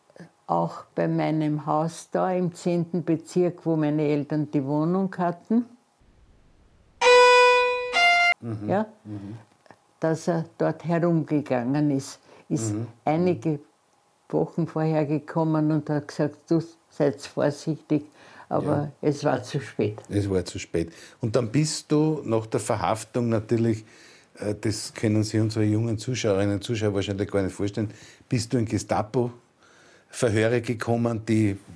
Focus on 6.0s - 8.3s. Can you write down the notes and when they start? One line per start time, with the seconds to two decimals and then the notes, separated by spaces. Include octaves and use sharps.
7.02 B4
7.94 F5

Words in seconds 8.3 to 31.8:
ja, dass er dort herumgegangen ist. Ist einige Wochen vorher gekommen und hat gesagt, du seid vorsichtig, aber ja. es war zu spät. Es war zu spät. Und dann bist du nach der Verhaftung natürlich, äh, das können sich unsere jungen Zuschauerinnen und Zuschauer wahrscheinlich gar nicht vorstellen, bist du in Gestapo-Verhöre gekommen, die